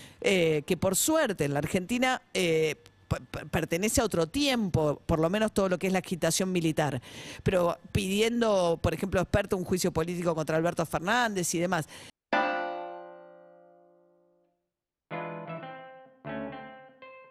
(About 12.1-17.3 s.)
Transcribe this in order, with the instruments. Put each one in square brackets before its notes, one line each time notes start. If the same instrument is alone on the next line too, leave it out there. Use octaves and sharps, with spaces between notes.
[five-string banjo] F3 C4 D4 A5 B5
[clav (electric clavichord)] E3 G#3 D4 F4 B4
E3 E5
C4
D2 A3 C#4
C4
C5